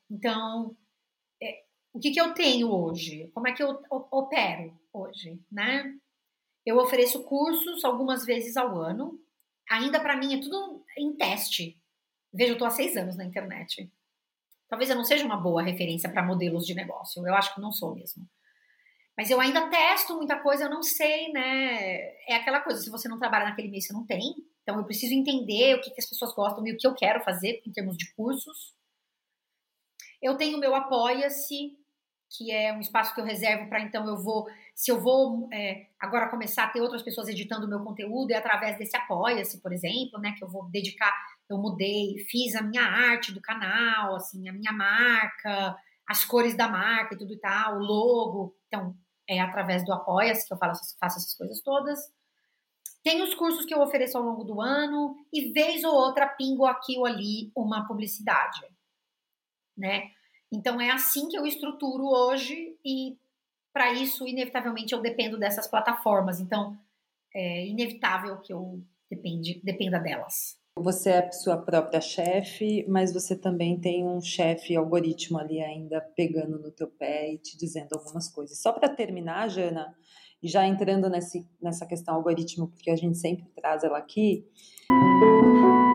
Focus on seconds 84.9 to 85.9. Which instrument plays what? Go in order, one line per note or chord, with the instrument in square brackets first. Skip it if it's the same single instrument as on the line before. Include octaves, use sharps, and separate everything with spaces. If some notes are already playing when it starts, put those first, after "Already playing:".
Already playing: [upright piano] C4 F4 [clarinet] B5
[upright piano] F#3
A3
[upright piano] B3 [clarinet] B5
[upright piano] F#4